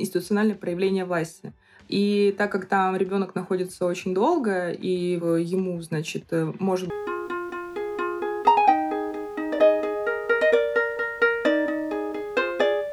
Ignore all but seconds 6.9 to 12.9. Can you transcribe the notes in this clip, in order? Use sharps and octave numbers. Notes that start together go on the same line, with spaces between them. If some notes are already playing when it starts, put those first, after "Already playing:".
Already playing: G#4
F4
F4
F4
G#4
F4
G#4
G#4 A#5
G#5
D#4 G5
G#4
G#4
D#4
D5
G#4 D#5
G#4
A#4
A#4
D#5
A#4 D5
A#4
A#4
A#4
D#4 D5
D#4
G#4
G#4
F4 C5
G#4 D5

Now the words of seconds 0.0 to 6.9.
институциональные проявления власти. И так как там ребенок находится очень долго, и ему, значит, э, может